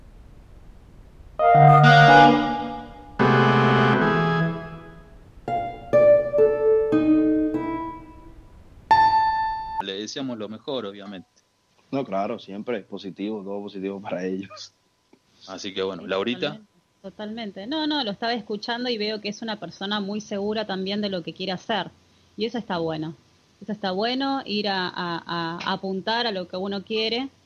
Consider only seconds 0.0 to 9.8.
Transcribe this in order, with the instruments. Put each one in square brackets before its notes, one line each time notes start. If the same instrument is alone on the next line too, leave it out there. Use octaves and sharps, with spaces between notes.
[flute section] A#4 F5 [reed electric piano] D#5
[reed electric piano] D3 D#5 F#5
[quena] D#6
[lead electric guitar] A#3 [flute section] C#5 F5 [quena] F#6
[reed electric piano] D4 B4 [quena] G#5
[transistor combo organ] C3 G#3 A3 B3 F#4 G4
E3 G#4
[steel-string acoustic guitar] F5
D5
A4
D#4
E4
[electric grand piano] A5